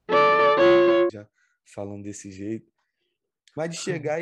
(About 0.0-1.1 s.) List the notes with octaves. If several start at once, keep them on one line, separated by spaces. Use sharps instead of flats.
A4 D5
F4 C#5